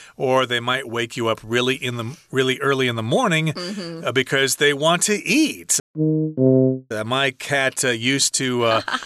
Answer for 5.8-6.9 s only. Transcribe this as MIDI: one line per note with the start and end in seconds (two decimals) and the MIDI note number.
5.97 6.25 51
6.38 6.73 48